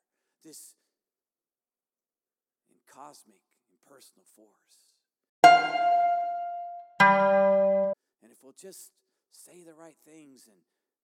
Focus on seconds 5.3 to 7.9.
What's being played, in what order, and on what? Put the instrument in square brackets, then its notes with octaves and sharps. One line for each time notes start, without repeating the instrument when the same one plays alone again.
[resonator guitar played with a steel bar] F5
G3